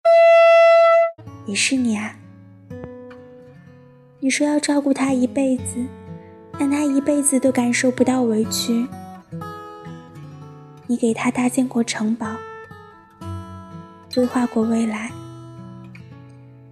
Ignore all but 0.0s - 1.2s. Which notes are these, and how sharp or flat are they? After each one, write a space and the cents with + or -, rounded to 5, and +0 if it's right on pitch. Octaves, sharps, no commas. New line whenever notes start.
E5 +25